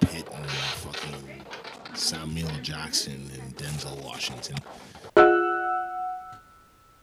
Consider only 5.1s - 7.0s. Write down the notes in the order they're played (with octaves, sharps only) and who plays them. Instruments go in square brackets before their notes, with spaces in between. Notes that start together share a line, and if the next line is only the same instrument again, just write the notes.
[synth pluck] F4 G#4 D#5 [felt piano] F#5 E6 F#6